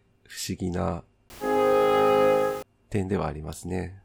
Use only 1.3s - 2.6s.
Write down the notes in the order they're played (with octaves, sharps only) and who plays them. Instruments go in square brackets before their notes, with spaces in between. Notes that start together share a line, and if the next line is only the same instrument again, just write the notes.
[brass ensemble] G#1 C4 G#4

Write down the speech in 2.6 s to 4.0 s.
点ではありますね。